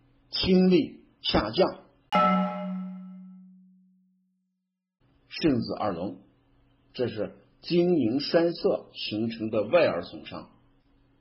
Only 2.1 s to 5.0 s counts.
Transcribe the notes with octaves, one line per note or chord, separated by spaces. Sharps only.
F#3 F#5 G#5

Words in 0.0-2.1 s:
听力下降，